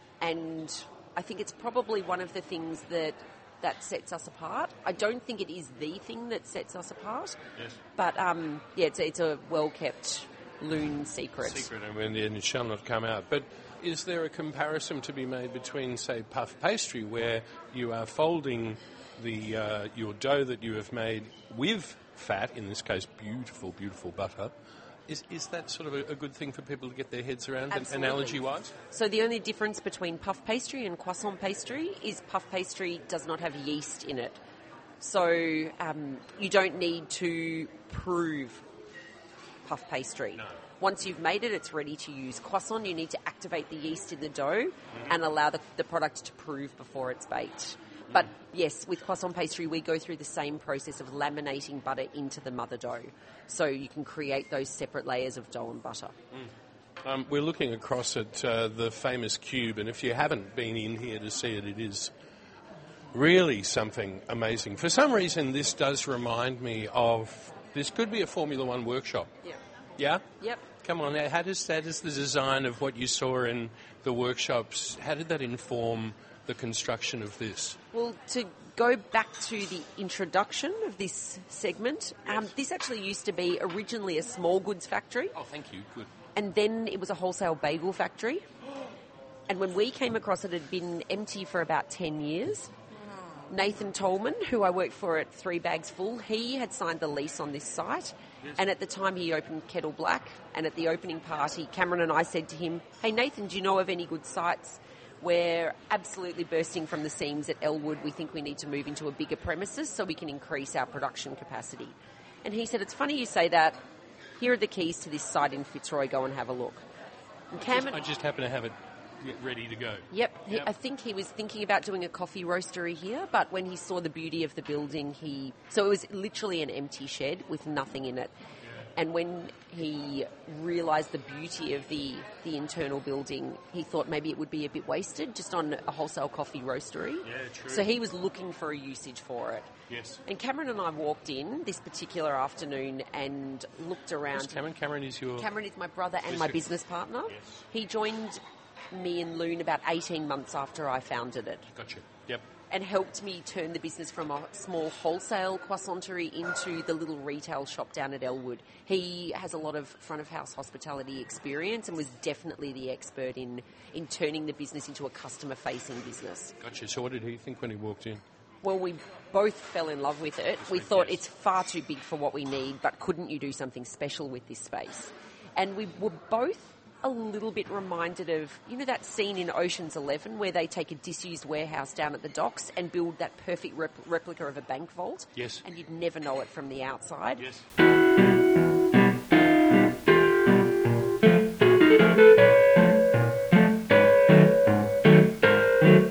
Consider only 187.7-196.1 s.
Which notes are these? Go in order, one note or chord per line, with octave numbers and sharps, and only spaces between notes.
E2 E4 F#4
B2 G3
E2
B2 G3
E2 D#4 F4
B2 G3
E2 F4 G4
B2 G3
A#2
F3 A3
A#2 F#4 G#4
D#4 F4
A4
F3 A3 G#4 A#4
A4 B4
A#2 B4 C#5
F3 A3
A#2
F3 A3
G#2 B4 C#5
D#3 F#3 A3
G#2
D#3 F#3 A3
G#2 A#4 C5
D#3 F#3 A3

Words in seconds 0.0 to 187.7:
and I think it's probably one of the things that that sets us apart. I don't think it is the thing that sets us apart, Yes. but um, yeah, it's, it's a well kept Lune secret. Secret, and it shall not come out. But is there a comparison to be made between, say, puff pastry, where you are folding the uh, your dough that you have made with fat, in this case, beautiful, beautiful butter? Is, is that sort of a, a good thing for people to get their heads around, Absolutely. analogy wise? So the only difference between puff pastry and croissant pastry is puff pastry does not have yeast in it. So um, you don't need to prove puff pastry. No. Once you've made it, it's ready to use. Croissant, you need to activate the yeast in the dough and allow the, the product to prove before it's baked. But yes, with croissant pastry, we go through the same process of laminating butter into the mother dough. So you can create those separate layers of dough and butter. Um, we're looking across at uh, the famous cube, and if you haven't been in here to see it, it is really something amazing. For some reason, this does remind me of this could be a Formula One workshop. Yeah. Yeah? Yep. Come on, now, how does that is the design of what you saw in the workshops? How did that inform the construction of this? Well, to go back to the introduction of this segment, um, this actually used to be originally a small goods factory, Oh, thank you. Good. and then it was a wholesale bagel factory. And when we came across it, it had been empty for about 10 years. Nathan Toleman, who I worked for at Three Bags Full, he had signed the lease on this site. And at the time he opened Kettle Black. And at the opening party, Cameron and I said to him, Hey Nathan, do you know of any good sites? We're absolutely bursting from the seams at Elwood. We think we need to move into a bigger premises so we can increase our production capacity. And he said, It's funny you say that. Here are the keys to this site in Fitzroy. Go and have a look. And Cameron, I just happen to have it ready to go. Yep, Yep. I think he was thinking about doing a coffee roastery here, but when he saw the beauty of the building, he so it was literally an empty shed with nothing in it. And when he realised the beauty of the the internal building, he thought maybe it would be a bit wasted just on a wholesale coffee roastery. Yeah, true. So he was looking for a usage for it. Yes. And Cameron and I walked in this particular afternoon and looked around. Who's Cameron? Cameron is your. Cameron is my brother and my business partner. Yes. He joined me and Lune about 18 months after I founded it Gotcha. Yep. And helped me turn the business from a small wholesale croissanterie into the little retail shop down at Elwood. He has a lot of front of house hospitality experience and was definitely the expert in, in turning the business into a customer facing business. Gotcha. So, what did he think when he walked in? Well, we both fell in love with it. We thought it's far too big for what we need, but couldn't you do something special with this space? And we were both a little bit reminded of, you know, that scene in Ocean's Eleven where they take a disused warehouse down at the docks and build that perfect rep- replica of a bank vault? Yes. And you'd never know it from the outside. Yes.